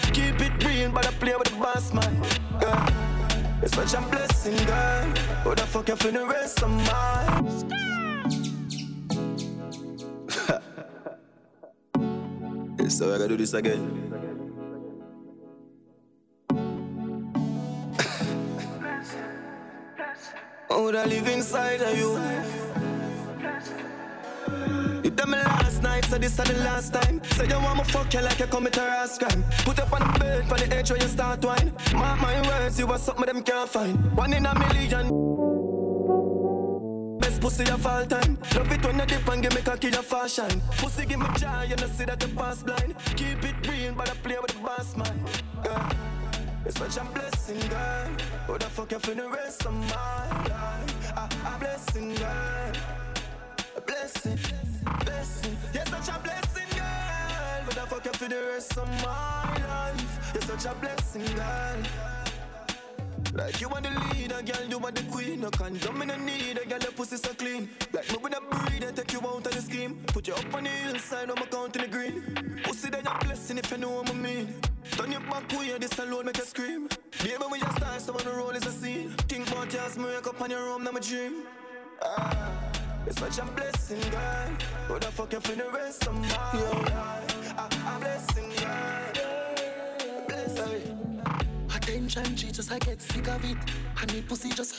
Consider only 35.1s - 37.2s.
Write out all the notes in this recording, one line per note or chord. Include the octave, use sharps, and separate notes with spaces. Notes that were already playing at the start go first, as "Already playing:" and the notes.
Already playing: D2 D3
G2 F#3 A#3 D4
F#4
G4
A2 A3